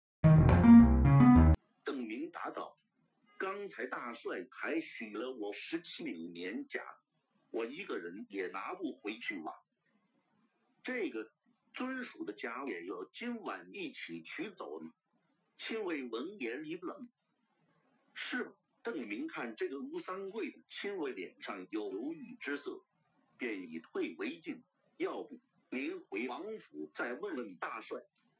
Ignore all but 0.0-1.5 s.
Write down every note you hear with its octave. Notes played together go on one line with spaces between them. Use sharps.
D#3
E1
F2
A#3
C2
C#3
B3
D#2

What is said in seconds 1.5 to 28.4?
邓明答道：“刚才大帅还许了我十七领棉甲，我一个人也拿不回去嘛。”这个，尊属的家也要今晚一起取走呢。亲卫闻言一愣，是邓明看这个吴三桂的亲卫脸上有犹豫之色，便以退为进。要不您回王府再问问大帅。